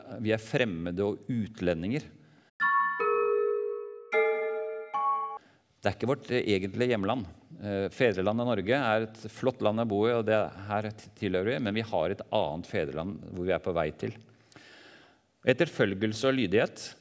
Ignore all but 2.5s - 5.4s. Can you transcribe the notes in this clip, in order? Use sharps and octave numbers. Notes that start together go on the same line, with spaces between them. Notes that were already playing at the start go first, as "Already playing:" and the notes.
B5 C#6 F6 A6
G#4 A#4
A4 D#5 G#5 F6 C7 D7
G#5 C#6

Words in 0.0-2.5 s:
vi er fremmede og utlendinger.